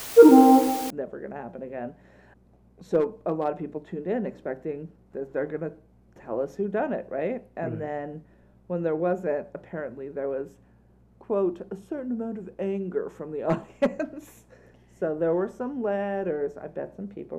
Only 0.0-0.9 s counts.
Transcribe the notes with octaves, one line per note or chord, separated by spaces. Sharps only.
A#4
D#4
C4